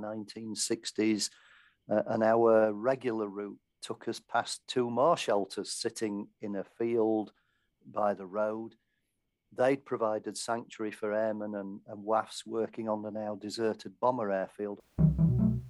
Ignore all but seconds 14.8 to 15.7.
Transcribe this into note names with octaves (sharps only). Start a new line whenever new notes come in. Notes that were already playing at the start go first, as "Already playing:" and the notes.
C2 D#3 F#3
E3 G3
B2
F#3 A3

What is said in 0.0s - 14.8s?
1960s, uh, and our regular route took us past two more shelters sitting in a field by the road. They'd provided sanctuary for airmen and, and WAAFs working on the now deserted bomber airfield